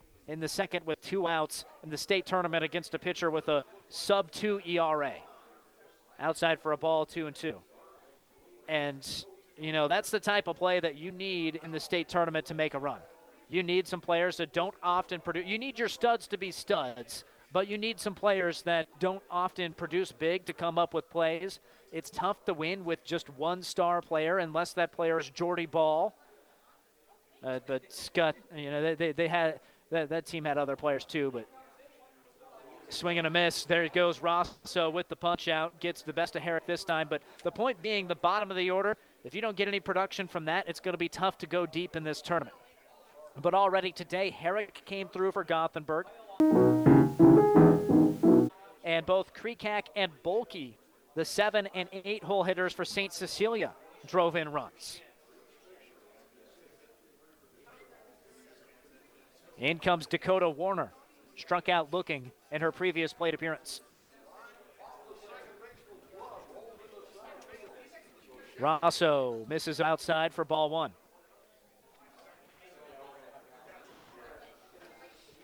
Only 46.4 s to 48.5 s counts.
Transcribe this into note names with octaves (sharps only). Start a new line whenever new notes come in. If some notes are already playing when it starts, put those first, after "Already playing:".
Already playing: D#4
B1 B2
D#2 C#3 E3
D#2 C#3 E3 E4
G#4
E1 E2 D#3
E1 E2 D#3
B1 B2 E4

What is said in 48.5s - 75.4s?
and both Krekak and Bulkey, the seven and eight hole hitters for St. Cecilia, drove in runs. In comes Dakota Warner, struck out looking in her previous plate appearance. Rosso misses outside for ball one.